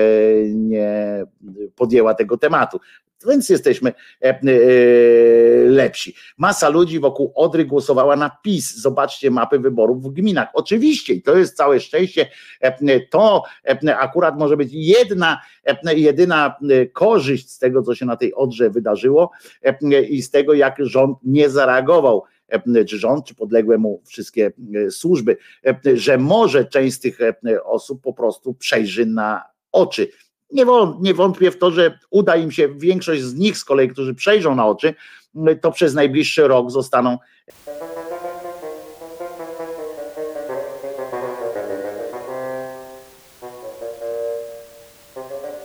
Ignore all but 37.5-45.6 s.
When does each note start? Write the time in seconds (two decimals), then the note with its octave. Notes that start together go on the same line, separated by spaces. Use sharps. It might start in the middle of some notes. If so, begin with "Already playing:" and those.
37.66 D3
37.81 E3
37.96 E3
38.10 F3
38.24 F3
38.44 F3
38.62 D#3
39.01 E3
39.20 F3
39.39 E3
39.59 E3
39.78 D#3
39.97 D3
40.17 D#3
40.35 D3
40.49 C3
40.54 C#3
40.83 C#3
40.98 C3
41.12 B2
41.22 C3
41.26 B2
41.40 A#2
41.55 G#2
41.69 G2
41.84 G#2
41.98 A#2
42.13 B2
42.27 C3
43.42 B2
43.62 A2
43.81 A#2
44.01 A#2
45.16 C3
45.30 C#3
45.43 D3